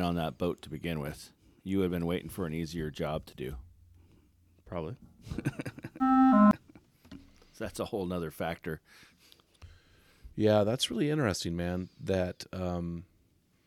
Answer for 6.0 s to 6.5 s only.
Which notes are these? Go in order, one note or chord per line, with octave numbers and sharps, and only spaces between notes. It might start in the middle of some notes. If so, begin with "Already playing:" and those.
Already playing: C4
G#3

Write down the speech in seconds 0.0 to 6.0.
on that boat to begin with. You would have been waiting for an easier job to do. Probably.